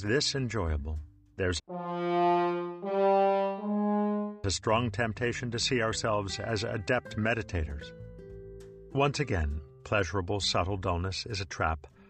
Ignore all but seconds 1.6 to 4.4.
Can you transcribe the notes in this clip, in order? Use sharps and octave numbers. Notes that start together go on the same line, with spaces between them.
F3
G3
G#3